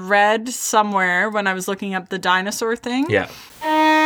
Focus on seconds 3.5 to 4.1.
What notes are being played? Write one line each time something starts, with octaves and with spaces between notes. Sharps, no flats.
D#4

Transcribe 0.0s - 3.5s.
read somewhere when I was looking up the dinosaur thing. yeah.